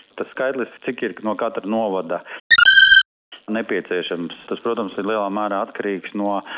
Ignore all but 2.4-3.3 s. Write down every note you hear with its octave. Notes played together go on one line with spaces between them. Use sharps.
A#6
F6
G6